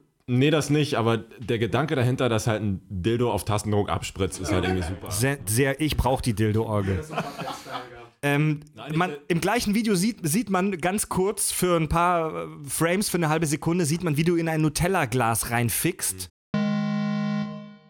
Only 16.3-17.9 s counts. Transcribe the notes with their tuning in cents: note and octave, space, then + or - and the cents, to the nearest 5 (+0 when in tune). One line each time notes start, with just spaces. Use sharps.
D#3 -5 G#3 +0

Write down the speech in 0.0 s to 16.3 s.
Nee, das nicht, aber der Gedanke dahinter, dass halt ein Dildo auf Tastendruck abspritzt, ist halt irgendwie super. Sehr, sehr ich brauche die Dildo-Orgel. Ähm, Nein, man, Im gleichen Video sieht, sieht man ganz kurz für ein paar äh, Frames, für eine halbe Sekunde, sieht man, wie du in ein Nutella-Glas reinfickst.